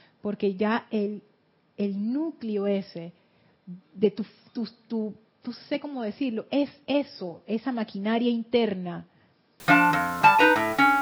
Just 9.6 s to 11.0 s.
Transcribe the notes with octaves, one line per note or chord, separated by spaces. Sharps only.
F3 D4 E5 A5
F2
G3 A5
D#4 B4 A#5
A2
C#4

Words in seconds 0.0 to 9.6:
porque ya el, el núcleo ese de tu, tu, tu, tu, sé cómo decirlo, es eso, esa maquinaria interna,